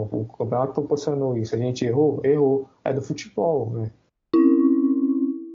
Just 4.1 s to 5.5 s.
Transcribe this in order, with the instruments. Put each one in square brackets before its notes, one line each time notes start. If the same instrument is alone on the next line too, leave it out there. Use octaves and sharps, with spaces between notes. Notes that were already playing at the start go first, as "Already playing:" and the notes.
[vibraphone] C4 C#4 [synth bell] E4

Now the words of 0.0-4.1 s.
O, campeonato proporcionou isso. A gente errou, errou. É do futebol, né?